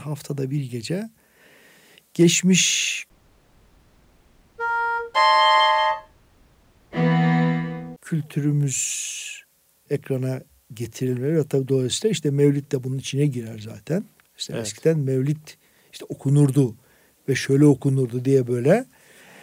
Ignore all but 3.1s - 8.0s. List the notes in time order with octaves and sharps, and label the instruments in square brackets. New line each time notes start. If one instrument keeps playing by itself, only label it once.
[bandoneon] A#4
[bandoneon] C#5 D#5 A5 [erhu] C6
[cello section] E3 A#3 B3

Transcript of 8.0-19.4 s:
kültürümüz ekrana getirilmeli ve tabii dolayısıyla işte mevlid de bunun içine girer zaten. İşte Evet. eskiden mevlid işte okunurdu ve şöyle okunurdu diye böyle